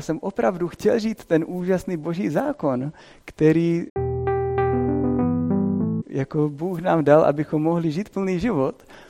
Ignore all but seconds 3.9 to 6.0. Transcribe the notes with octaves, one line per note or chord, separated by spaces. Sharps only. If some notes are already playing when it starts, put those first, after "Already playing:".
E2 B2 G4
G4
E2 B2 G4
B3
D4
B3
G2 E3 B3
G3
A2 E3 A3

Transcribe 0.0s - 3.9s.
jsem opravdu chtěl žít ten úžasný boží zákon, který